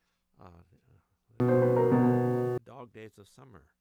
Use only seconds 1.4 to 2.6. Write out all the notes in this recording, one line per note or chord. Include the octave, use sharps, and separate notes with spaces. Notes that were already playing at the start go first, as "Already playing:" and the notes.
Already playing: B2
C5
B4
A#4
B2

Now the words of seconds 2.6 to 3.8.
dog days of summer